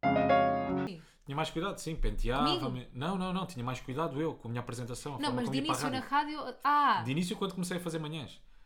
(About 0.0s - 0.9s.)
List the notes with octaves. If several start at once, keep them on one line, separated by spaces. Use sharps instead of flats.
F2 C#3 G#3 F5
D#5
C#5 F5
C#3 F#3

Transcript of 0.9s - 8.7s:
assim? Tinha mais cuidado, sim, penteava-me. Não, não, não, tinha mais cuidado eu com a minha apresentação. a não, mas de início na rádio. Ah! De início, quando comecei a fazer manhãs.